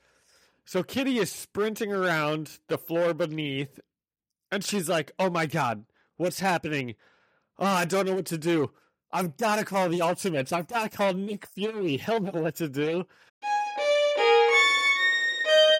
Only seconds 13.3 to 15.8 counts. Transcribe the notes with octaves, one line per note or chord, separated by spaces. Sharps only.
G#5
D5
G#4 A#4
C#6 A6
A#6
D#5 G6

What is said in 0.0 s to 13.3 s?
So Kitty is sprinting around the floor beneath, and she's like, "Oh my god, what's happening? Oh, I don't know what to do. I've got to call the Ultimates. I've got to call Nick Fury. He'll know what to do."